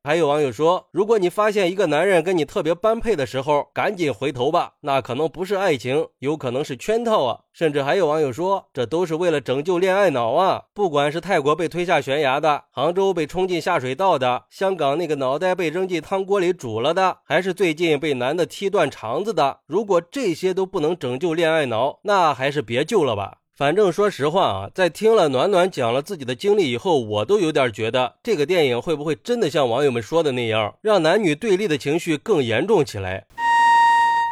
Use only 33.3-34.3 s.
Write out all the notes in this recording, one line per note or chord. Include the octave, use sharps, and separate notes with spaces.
A#5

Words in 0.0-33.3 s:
还有网友说，如果你发现一个男人跟你特别般配的时候，赶紧回头吧，那可能不是爱情，有可能是圈套啊。甚至还有网友说，这都是为了拯救恋爱脑啊！不管是泰国被推下悬崖的，杭州被冲进下水道的，香港那个脑袋被扔进汤锅里煮了的。还是最近被男的踢断肠子的，如果这些都不能拯救恋爱脑，那还是别救了吧。反正说实话啊，在听了暖暖讲了自己的经历以后，我都有点觉得这个电影会不会真的像网友们说的那样，让男女对立的情绪更严重起来？